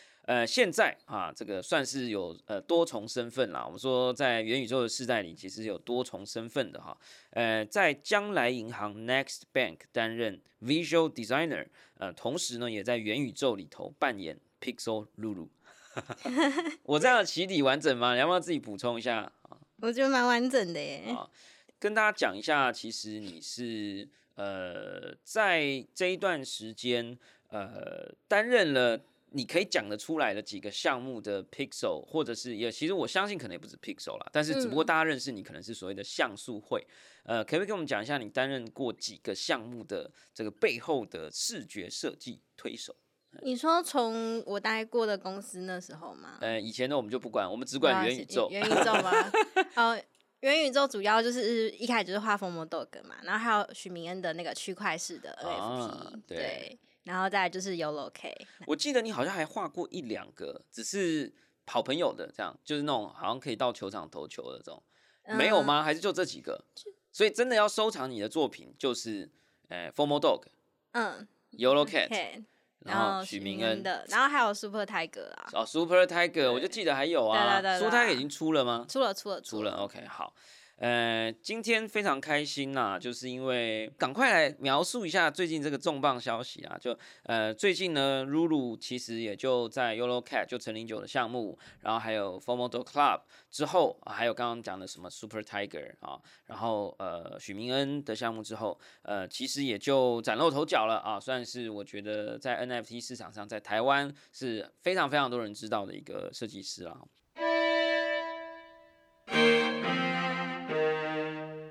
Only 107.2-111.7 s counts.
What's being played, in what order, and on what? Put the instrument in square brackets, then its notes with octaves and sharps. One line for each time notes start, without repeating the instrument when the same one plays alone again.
[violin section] E4 [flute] D5
[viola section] D#3 A#3 C5 C#5 G5
F3 C4
D#3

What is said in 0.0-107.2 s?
呃，现在啊，这个算是有呃多重身份啦。我们说在元宇宙的时代里，其实有多重身份的哈。呃，在将来银行 Next Bank 担任 Visual Designer，呃，同时呢，也在元宇宙里头扮演 Pixel Lulu。我这样的起底完整吗？你要不要自己补充一下？我觉得蛮完整的耶。啊 跟大家讲一下，其实你是呃，在这一段时间呃，担任了你可以讲得出来的几个项目的 Pixel，或者是也其实我相信可能也不止 Pixel 啦，但是只不过大家认识你可能是所谓的像素会，呃，可不可以跟我们讲一下你担任过几个项目的这个背后的视觉设计推手？你说从我待过的公司那时候吗？呃，以前呢我们就不管，我们只管元宇宙。元宇宙吗？呃，元宇宙主要就是一开始就是画风魔 dog 嘛，然后还有许明恩的那个区块式的 NFT，、啊对对，然后再来就是 Yolo K，我记得你好像还画过一两个，只是好朋友的这样，就是那种好像可以到球场投球的这种，没有吗？还是就这几个？所以真的要收藏你的作品，就是 呃 Formal Dog、嗯 Yolo Cat，，K，然后许明恩的，然后还有 Super Tiger 啊，哦 Super Tiger，我就记得还有啊，Super Tiger 已经出了吗？出了出了出了，OK，好。呃，今天非常开心呐，就是因为赶快来描述一下最近这个重磅消息啊，就呃最近呢，露露其实也就在 Yolo Cat 就陈零九的项目，然后还有 Formodo Club 之后，还有刚刚讲的什么 Super Tiger 啊，然后呃许明恩的项目之后，呃其实也就崭露头角了啊，算是我觉得在 NFT 市场上，在台湾是非常非常多人知道的一个设计师啦，